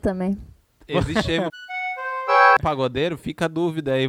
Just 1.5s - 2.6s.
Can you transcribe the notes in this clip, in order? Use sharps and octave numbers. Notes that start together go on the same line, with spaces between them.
F#6
F#5
C5
G#4 B4 C#5 G5 E6